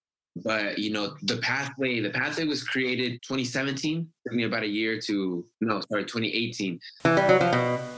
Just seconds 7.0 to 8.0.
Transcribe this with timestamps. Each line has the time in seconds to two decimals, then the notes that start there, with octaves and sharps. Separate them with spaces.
7.05 E3
7.17 G3
7.29 F#3
7.41 F3
7.53 B2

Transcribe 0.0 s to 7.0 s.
But you know, the pathway the pathway was created 2017. Took me about a year to no, sorry, 2018.